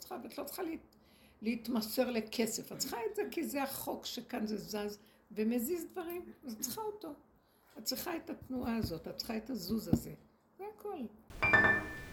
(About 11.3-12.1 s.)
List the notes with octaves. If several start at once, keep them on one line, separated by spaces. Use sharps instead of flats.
D7
A6
A6